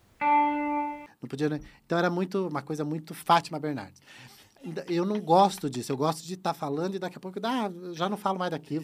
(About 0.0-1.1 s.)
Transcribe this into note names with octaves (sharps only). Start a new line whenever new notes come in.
D4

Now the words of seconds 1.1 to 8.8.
não podia. né? Então era muito uma coisa muito Fátima Bernardes. Eu não gosto disso. Eu gosto de estar falando e daqui a pouco, ah, já não falo mais daquilo,